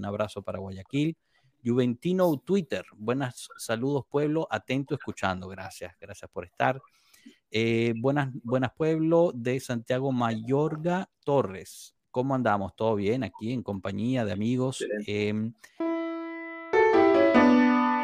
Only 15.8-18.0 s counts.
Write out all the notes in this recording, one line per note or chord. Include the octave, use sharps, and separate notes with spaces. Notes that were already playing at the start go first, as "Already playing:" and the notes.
Already playing: E4
F#4 A4
E4 G4
C#4 E4
B3 D4